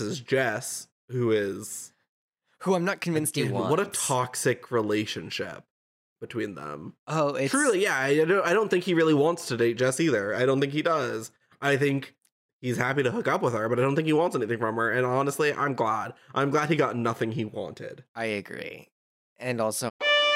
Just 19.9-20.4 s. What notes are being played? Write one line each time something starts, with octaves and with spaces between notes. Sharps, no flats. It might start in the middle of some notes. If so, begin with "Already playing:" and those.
D5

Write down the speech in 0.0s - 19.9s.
is Jess, who is who I'm not convinced he Dude, wants. What a toxic relationship between them. Oh, it's Truly, yeah. I don't. I don't think he really wants to date Jess either. I don't think he does. I think he's happy to hook up with her, but I don't think he wants anything from her. And honestly, I'm glad. I'm glad he got nothing he wanted. I agree. And also,